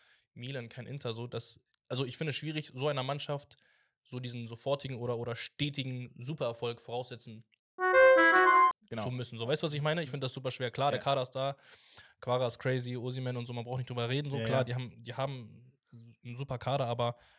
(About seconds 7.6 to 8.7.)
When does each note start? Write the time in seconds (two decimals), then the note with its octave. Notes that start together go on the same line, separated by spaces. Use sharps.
7.80 F#4
7.94 C5
8.17 E4
8.33 F#4
8.46 C6